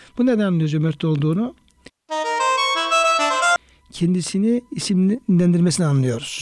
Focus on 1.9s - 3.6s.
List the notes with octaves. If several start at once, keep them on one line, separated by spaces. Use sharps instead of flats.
D#4
A#4
C5
C#6
E4
E5
E5
D4
C5
F5